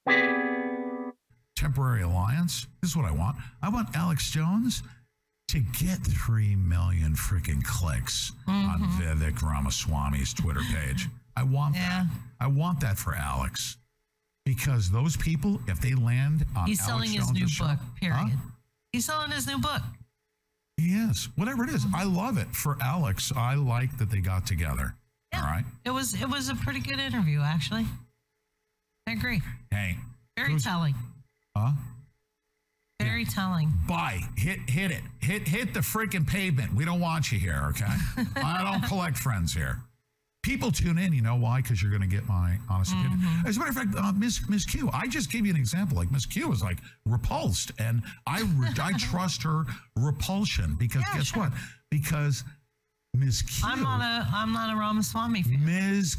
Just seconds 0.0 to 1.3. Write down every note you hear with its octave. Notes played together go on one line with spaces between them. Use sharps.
B3 C4 G4 G#4 B4 D5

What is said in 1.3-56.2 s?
temporary alliance. This is what I want. I want Alex Jones to get three million freaking clicks on Vivek Ramaswamy's Twitter page. I want that. I want that for Alex. Because those people, if they land on He's Alex selling his new show- book, period. Huh? He's selling his new book. Yes. Whatever it is. I love it. For Alex, I like that they got together. All right. It was it was a pretty good interview, actually. I agree. Hey. Very telling. Huh? Very telling. Bye. Hit hit it. Hit hit the freaking pavement. We don't want you here, okay? I don't collect friends here. People tune in, you know why? Because you're going to get my honest opinion. As a matter of fact, uh, Miss Miss Q, I just gave you an example. Like Miss Q was like repulsed, and I re- I trust her repulsion because guess what? Because Miss Q, I'm not a I'm not a Ramaswamy fan. Ms.